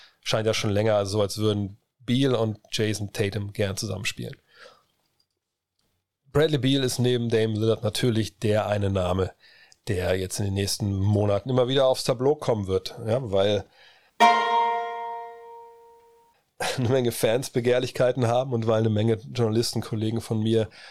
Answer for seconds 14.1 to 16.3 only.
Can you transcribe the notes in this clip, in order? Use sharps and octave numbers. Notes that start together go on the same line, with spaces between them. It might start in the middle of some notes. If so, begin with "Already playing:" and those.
A#4 F5 A#5 C6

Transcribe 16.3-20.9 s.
eine Menge Fans Begehrlichkeiten haben und weil eine Menge Journalisten, Kollegen von mir,